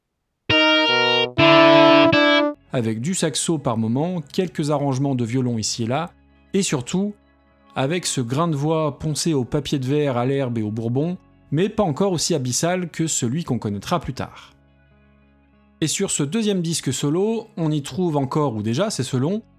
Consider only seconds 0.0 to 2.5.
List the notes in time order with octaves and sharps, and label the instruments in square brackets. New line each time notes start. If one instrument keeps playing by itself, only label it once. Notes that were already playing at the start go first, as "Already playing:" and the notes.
[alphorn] D#4 [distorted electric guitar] A#4
[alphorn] B2
[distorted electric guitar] D3 [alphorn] E4
[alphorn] D4 [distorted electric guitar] E4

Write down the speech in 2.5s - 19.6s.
avec du saxo par moment, quelques arrangements de violon ici et là, et surtout, avec ce grain de voix poncé au papier de verre, à l'herbe et au bourbon, mais pas encore aussi abyssal que celui qu'on connaîtra plus tard. Et sur ce deuxième disque solo, on y trouve encore, ou déjà c'est selon,